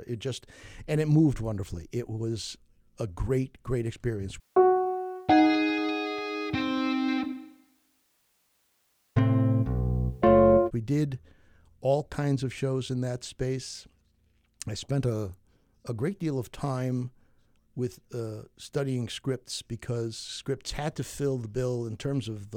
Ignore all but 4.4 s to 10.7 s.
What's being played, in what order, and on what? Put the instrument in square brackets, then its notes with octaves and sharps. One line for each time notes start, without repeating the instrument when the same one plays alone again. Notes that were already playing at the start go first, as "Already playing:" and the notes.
[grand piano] F#4
[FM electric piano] D#4 [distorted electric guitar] G#4 G#5 [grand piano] F#5
[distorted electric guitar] C4
[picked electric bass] A2 C3 C4
B1
[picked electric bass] F#1 A3 [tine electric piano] F4 [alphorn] C#5